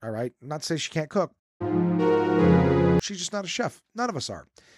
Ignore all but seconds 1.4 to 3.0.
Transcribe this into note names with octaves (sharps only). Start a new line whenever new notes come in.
G#2 F3
F#4 A#4
F2 C#3 F3 G#4 B4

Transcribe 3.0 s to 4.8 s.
She's just not a chef. None of us are.